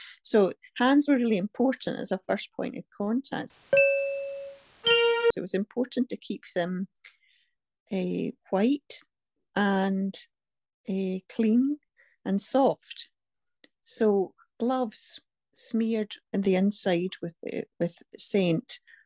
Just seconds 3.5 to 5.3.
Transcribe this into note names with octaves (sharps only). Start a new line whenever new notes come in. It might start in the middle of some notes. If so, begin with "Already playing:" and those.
C#5 E7
A#4 F7 G7